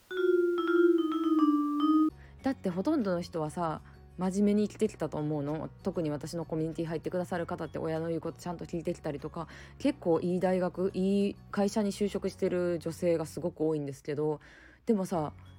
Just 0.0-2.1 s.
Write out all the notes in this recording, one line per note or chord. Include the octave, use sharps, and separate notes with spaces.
F#4
F4
E4
F4
E4
D#4
E4
D#4
D4
D#4